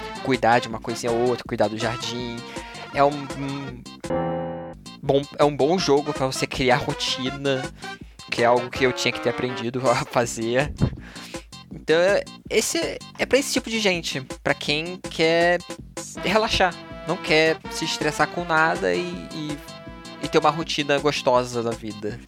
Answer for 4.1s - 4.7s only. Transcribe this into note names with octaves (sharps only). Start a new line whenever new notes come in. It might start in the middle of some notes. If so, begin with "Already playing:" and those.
Already playing: E2 E3 C4